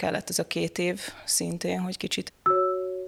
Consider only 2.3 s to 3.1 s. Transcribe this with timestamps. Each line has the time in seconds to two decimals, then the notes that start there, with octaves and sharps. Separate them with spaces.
2.46 F#4 C#5 E6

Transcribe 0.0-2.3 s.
kellett ez a két év szintén, hogy kicsit